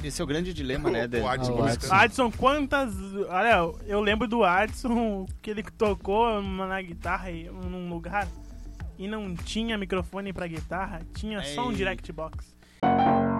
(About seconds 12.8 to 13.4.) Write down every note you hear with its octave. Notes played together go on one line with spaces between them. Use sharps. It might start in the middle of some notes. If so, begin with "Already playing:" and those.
F#1 F#5
G5
F#1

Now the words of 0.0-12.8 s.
di- esse é o grande dilema, né? O Adson Ah, o gostando. Adson. Adson, quantas. Olha, eu lembro do Adson que ele tocou na guitarra em- num lugar e não tinha microfone pra guitarra, tinha só um Ei. direct box.